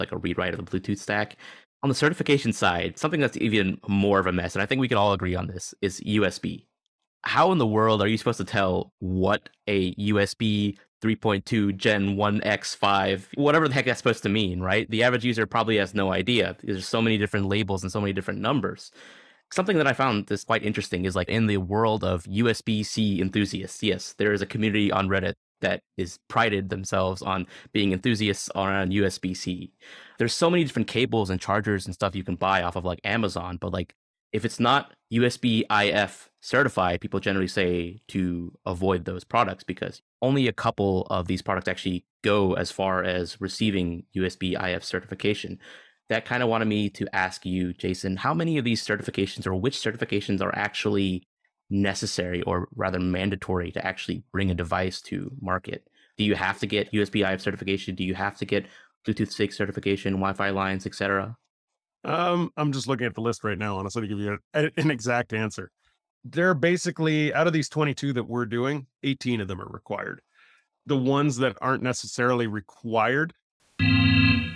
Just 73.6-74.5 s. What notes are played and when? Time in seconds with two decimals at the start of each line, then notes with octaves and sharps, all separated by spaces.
73.79 F2 G#2 E3 A#3 C4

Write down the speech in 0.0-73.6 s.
like a rewrite of the Bluetooth stack. On the certification side, something that's even more of a mess, and I think we can all agree on this, is USB. How in the world are you supposed to tell what a USB 3.2 Gen 1X5, whatever the heck that's supposed to mean, right? The average user probably has no idea. There's so many different labels and so many different numbers. Something that I found this quite interesting is like in the world of USB C enthusiasts, yes, there is a community on Reddit that is prided themselves on being enthusiasts around USB C. There's so many different cables and chargers and stuff you can buy off of like Amazon, but like if it's not USB IF certified, people generally say to avoid those products because only a couple of these products actually go as far as receiving USB IF certification. That kind of wanted me to ask you, Jason, how many of these certifications or which certifications are actually necessary or rather mandatory to actually bring a device to market? Do you have to get USB IF certification? Do you have to get Bluetooth SIG certification, Wi-Fi Alliance, etc.? Um, I'm just looking at the list right now, honestly, to give you an exact answer. They're basically out of these 22 that we're doing, 18 of them are required. The ones that aren't necessarily required.